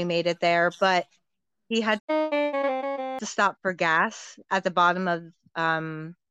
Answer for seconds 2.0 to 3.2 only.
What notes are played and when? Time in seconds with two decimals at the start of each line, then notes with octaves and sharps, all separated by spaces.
2.09 D#4
2.32 D4
2.53 C#4
2.63 C#4
2.68 C4
2.83 C#4
2.98 C4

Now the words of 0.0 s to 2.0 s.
made it there, but he had